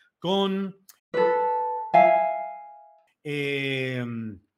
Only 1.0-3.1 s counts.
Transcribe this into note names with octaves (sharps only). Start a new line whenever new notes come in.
A4 B4
E5 F5 G#5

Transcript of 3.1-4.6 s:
em,